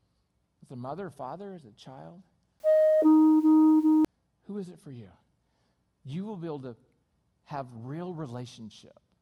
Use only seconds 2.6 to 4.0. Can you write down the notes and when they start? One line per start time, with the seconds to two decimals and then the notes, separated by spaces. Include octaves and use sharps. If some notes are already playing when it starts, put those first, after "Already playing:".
2.64 D#5
3.03 D#4
3.42 D#4
3.83 D#4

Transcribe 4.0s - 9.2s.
Who is it for you? You will be able to have real relationship,